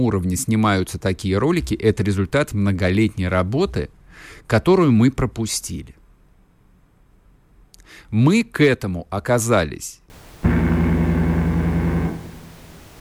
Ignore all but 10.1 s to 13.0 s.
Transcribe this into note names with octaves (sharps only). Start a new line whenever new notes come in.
A#1 E2 A#2